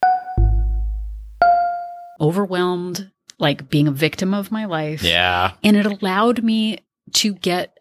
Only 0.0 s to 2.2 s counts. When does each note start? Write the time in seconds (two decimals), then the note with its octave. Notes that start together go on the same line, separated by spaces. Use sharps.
0.03 F#5
0.38 G#1
1.42 F5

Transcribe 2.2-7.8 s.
overwhelmed, like being a victim of my life. Yeah. And it allowed me to get